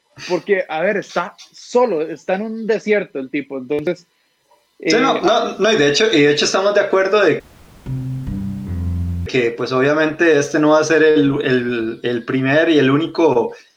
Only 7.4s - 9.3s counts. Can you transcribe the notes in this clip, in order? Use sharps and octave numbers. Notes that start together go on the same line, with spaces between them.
C3
G2
F2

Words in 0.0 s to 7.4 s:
Porque, a ver, está solo, está en un desierto el tipo. Entonces. Sí, no, eh, no, no, y de hecho, y de hecho estamos de acuerdo de